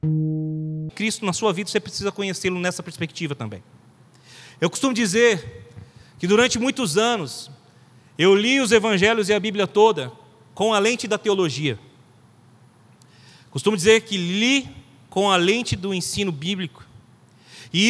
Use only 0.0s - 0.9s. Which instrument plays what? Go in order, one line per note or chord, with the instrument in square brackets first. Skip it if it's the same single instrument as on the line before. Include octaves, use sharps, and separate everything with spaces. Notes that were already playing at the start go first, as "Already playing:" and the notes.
[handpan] D#3